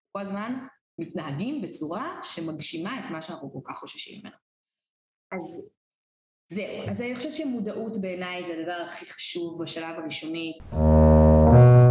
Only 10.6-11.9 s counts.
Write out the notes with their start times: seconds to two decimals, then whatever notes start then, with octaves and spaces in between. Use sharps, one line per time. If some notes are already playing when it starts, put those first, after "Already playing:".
10.76 D#2
11.50 B2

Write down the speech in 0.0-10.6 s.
כל הזמן מתנהגים בצורה שמגשימה את מה שאנחנו כל כך חוששים ממנו. אז זהו, אז אני חושבת שמודעות בעיניי זה הדבר הכי חשוב בשלב הראשוני.